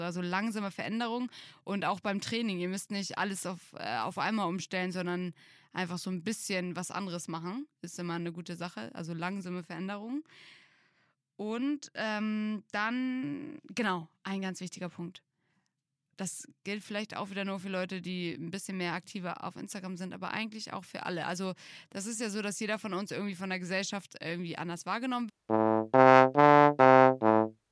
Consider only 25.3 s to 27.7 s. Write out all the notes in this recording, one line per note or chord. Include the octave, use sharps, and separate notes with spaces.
A2
C3
D3
C3
A2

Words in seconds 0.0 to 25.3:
Also langsame Veränderung und auch beim Training. Ihr müsst nicht alles auf, äh, auf einmal umstellen, sondern einfach so ein bisschen was anderes machen. Ist immer eine gute Sache. Also langsame Veränderung. Und ähm, dann, genau, ein ganz wichtiger Punkt. Das gilt vielleicht auch wieder nur für Leute, die ein bisschen mehr aktiver auf Instagram sind, aber eigentlich auch für alle. Also das ist ja so, dass jeder von uns irgendwie von der Gesellschaft irgendwie anders wahrgenommen